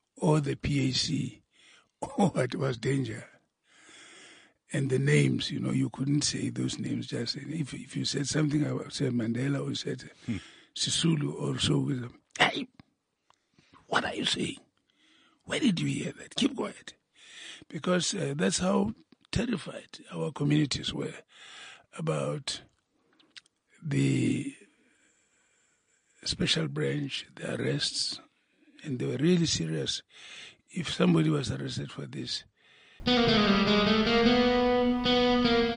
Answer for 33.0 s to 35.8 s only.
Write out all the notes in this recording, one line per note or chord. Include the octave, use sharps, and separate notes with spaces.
B3
A#3
A3
G#3
G3
G#3
A3
A#3
B3
B3
A#3